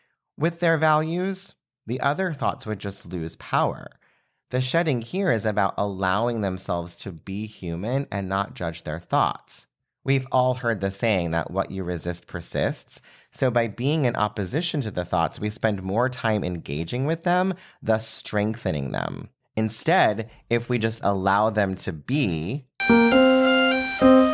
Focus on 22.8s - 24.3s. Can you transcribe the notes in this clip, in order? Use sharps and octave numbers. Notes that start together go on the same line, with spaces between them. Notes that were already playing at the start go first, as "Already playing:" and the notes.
Already playing: G5
A#3
C4 F5
F5
G5
C4 D#5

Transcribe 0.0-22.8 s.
with their values, the other thoughts would just lose power. The shedding here is about allowing themselves to be human and not judge their thoughts. We've all heard the saying that what you resist persists. So by being in opposition to the thoughts, we spend more time engaging with them, thus strengthening them. Instead, if we just allow them to be